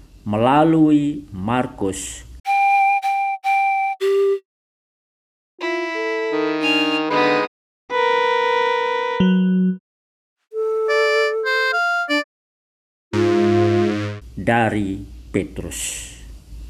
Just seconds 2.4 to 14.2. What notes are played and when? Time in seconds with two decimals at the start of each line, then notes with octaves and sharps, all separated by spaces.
2.46 G5
3.02 G5
3.44 G5
4.00 G4
5.60 E4 F4
5.95 A4
6.32 D#3
6.61 D4 G#5 F6
7.10 D3 G#3 B3 D#4 B4 D#6
7.91 A#4 B4
9.20 F#3
10.53 A4
10.88 D5
11.45 C5
11.73 F5
12.09 D4 D5
13.13 G#2 F4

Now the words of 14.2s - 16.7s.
dari Petrus.